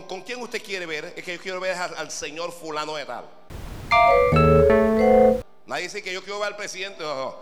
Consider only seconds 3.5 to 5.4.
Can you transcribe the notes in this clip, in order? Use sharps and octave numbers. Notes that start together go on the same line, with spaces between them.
E5 F5 A#5 D6 C7
B4 C#5
D#2 G#4 A4 C#5 E6
A3
B4 C5 F#5